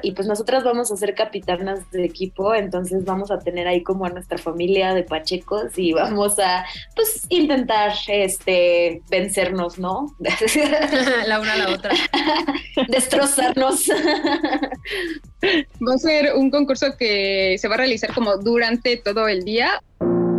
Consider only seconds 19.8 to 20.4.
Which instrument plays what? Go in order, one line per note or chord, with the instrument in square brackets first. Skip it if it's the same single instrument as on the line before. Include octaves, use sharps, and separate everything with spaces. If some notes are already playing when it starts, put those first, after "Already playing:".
[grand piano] A#1 A#2 F3 C4